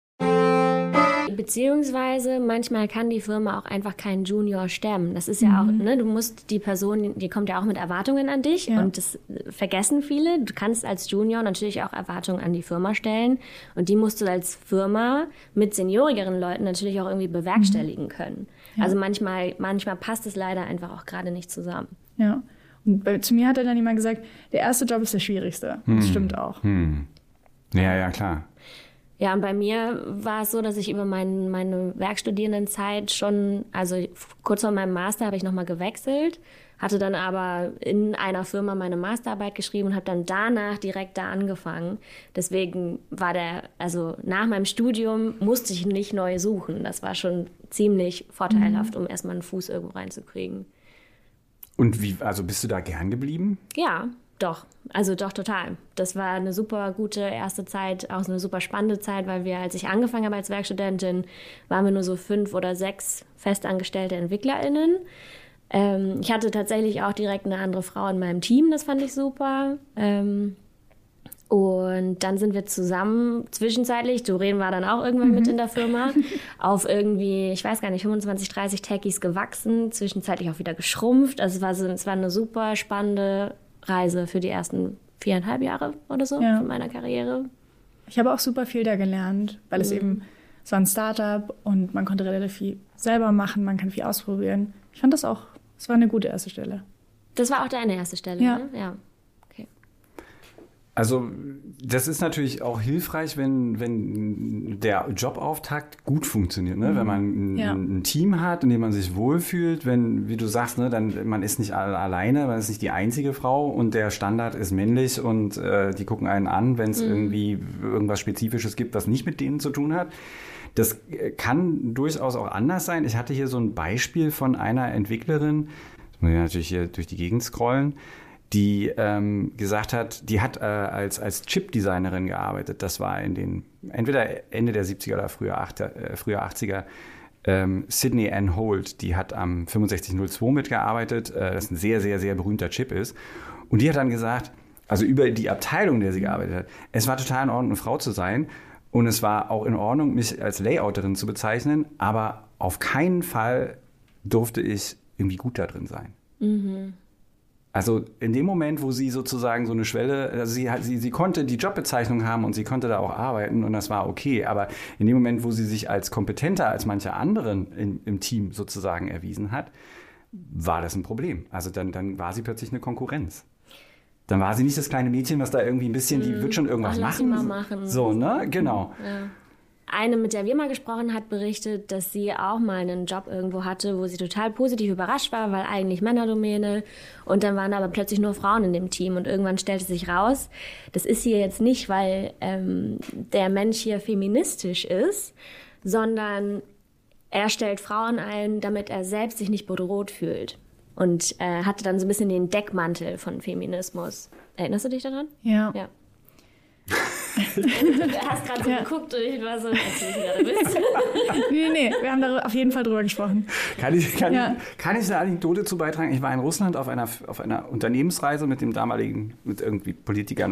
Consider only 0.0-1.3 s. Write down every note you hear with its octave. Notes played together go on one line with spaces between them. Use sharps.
F3 C4 A4
D4 E4 C#5 D#6